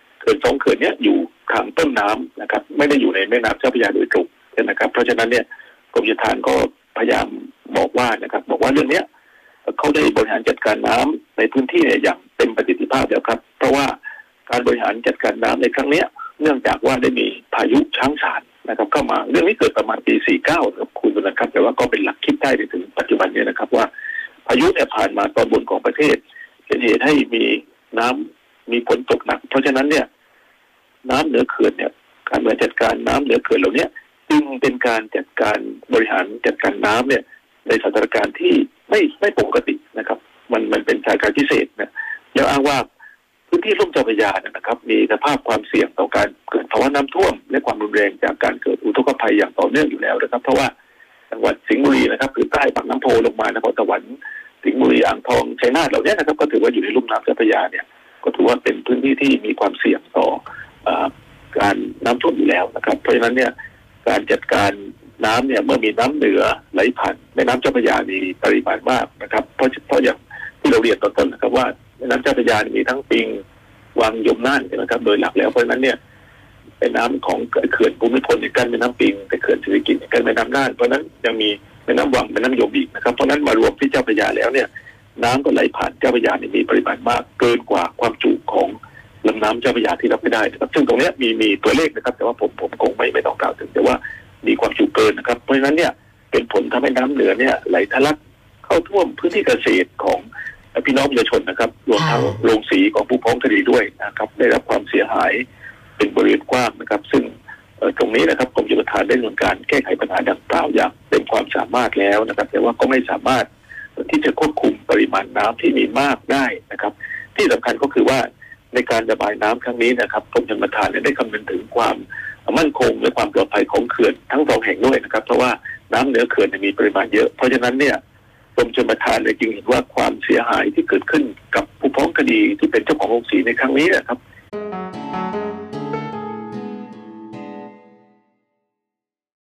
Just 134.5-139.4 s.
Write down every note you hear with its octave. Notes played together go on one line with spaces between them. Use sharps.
F#2 G#3
F#3
D3 A3 C#4 E4
F#3
F#2 G#3
D3 A3 C#4 E4 G#4
A4
A2 G#4
G#3 B3 D4
A2
G#3 B3 D4